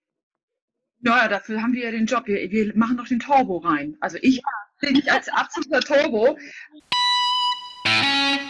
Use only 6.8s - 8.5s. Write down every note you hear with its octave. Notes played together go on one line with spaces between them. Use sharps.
B5
A2
C#4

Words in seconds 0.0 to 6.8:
Ja, dafür haben wir ja den Job. Wir, wir machen doch den Turbo rein. Also ich ja. dich als absoluter Turbo.